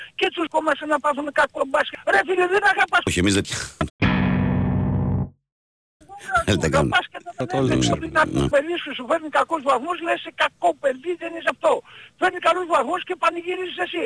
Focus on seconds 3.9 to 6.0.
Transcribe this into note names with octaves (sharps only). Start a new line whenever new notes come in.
F#1 B1 G2 B2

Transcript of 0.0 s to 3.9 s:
και τους κόμμασε να πάθουν κακό μπάσκετ. Ρε φίλε δεν αγαπάς Όχι, εμείς δεν